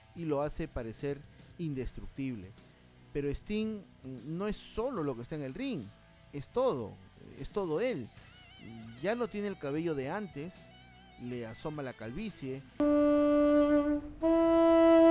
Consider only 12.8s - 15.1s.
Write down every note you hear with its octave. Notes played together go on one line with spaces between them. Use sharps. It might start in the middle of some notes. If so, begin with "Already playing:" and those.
Already playing: D4
E4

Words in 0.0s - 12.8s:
y lo hace parecer indestructible. Pero Sting no es solo lo que está en el ring, es todo, es todo él. Ya no tiene el cabello de antes, le asoma la calvicie,